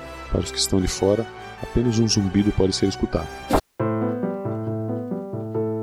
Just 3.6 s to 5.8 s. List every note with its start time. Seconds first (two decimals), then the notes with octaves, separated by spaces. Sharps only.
3.80 A2 C5
4.01 B3
4.23 G3
4.45 A2
4.67 A2
4.88 B3
5.11 G3
5.33 A2
5.55 A2 A4